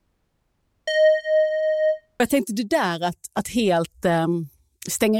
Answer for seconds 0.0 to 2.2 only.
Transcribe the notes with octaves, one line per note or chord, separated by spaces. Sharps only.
D#5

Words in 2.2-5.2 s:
jag tänkte det där att, att helt um, stänga